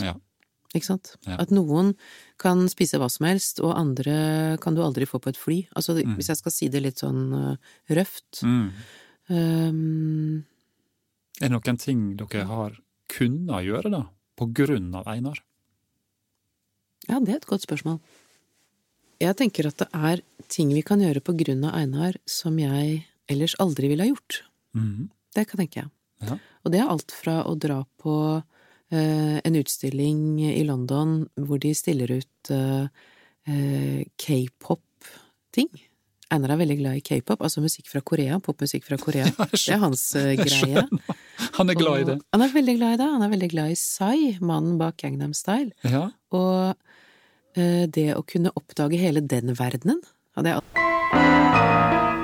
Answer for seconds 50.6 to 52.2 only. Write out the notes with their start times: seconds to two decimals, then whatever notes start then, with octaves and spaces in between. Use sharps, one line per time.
50.76 E4 C6 B6
51.13 E2 C4 D4 F#5 B5
51.52 A1 A#3 D#6 D#7
51.92 E4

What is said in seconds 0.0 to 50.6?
Ja. Ikke sant? Ja. At noen kan spise hva som helst, og andre kan du aldri få på et fly. Altså, hvis jeg skal si det litt sånn røft. Mm. um, Er det noen ting dere har kunnet gjøre, da? På grunn av Einar? Ja, det er et godt spørsmål. Jeg tenker at det er ting vi kan gjøre på grunn av Einar som jeg ellers aldri ville ha gjort. Mm. Det kan tenke jeg. Ja. Og det er alt fra å dra på eh, en utstilling i London hvor de stiller ut eh, eh, k-pop-ting. Einar er veldig glad i k-pop, altså musikk fra Korea, popmusikk fra Korea. Det er hans uh, greie. Han er glad i det. Han er veldig glad i det. Han er veldig glad i Psy, mannen bak Gangnam Style. Ja. Og det å kunne oppdage hele den verdenen hadde jeg